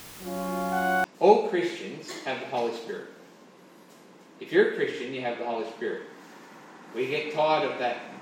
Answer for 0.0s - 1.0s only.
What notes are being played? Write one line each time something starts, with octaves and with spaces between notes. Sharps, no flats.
F#3 C#4 F4
F#5